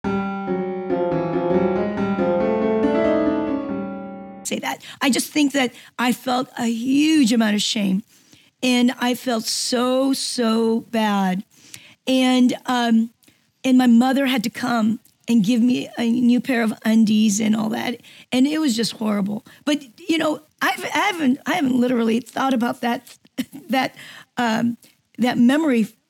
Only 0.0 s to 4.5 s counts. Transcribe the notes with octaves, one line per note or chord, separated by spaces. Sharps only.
G3
F#3
F3
E3
F3
F#3
G3
G#3
G3
F3
A3
A3
D4
E4
D#4
D4
C#4
G3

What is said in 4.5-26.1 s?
say that. I just think that I felt a huge amount of shame, and I felt so so bad, and um, and my mother had to come and give me a new pair of undies and all that, and it was just horrible. But you know, I've, I haven't I haven't literally thought about that that um, that memory.